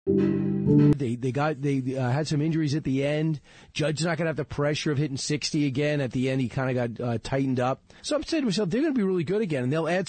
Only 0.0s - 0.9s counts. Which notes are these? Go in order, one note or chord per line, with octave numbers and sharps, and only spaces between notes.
G2 D3 G3 E4 G4
D2 D3 G3 D4 A4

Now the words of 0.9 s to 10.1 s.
They they got they uh, had some injuries at the end. Judge's not going to have the pressure of hitting sixty again at the end. He kind of got uh, tightened up. So I'm saying to myself, they're going to be really good again, and they'll add